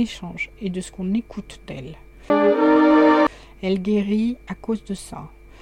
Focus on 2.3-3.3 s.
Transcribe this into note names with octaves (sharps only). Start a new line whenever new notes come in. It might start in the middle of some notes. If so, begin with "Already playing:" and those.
Already playing: G#3 D4 G#4 D5
C4 D#4 A#4 D5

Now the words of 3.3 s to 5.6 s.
Elle guérit à cause de ça.